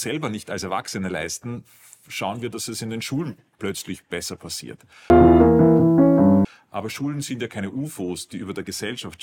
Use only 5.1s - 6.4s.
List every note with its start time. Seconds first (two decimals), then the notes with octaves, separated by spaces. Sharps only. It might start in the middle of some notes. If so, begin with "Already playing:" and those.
Already playing: E2 F4 F5
5.20 E3
5.40 A#3
5.59 E3
5.79 E3
5.98 C#4
6.18 G2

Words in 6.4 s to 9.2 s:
Aber Schulen sind ja keine UFOs, die über der Gesellschaft